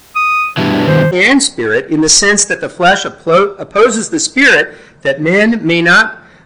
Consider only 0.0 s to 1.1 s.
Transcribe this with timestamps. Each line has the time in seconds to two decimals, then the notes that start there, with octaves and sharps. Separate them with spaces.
0.16 D#6
0.57 G2 B2 E3 D4
0.87 D#3 C5